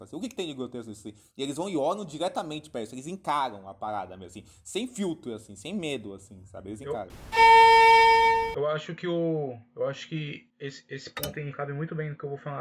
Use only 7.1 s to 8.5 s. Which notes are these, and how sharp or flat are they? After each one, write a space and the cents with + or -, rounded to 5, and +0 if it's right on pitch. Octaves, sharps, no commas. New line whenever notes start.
A#4 -45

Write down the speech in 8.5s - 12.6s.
Eu, eu acho que o. Eu acho que esse, esse ponto aí cabe muito bem no que eu vou falar